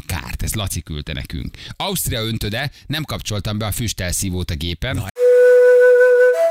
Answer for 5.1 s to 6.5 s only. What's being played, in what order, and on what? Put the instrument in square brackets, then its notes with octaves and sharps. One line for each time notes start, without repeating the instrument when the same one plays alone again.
[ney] B4
E5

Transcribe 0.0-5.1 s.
kárt. Ez Laci küldte nekünk. Ausztria öntöde, nem kapcsoltam be a füstelszívót a gépen. Na,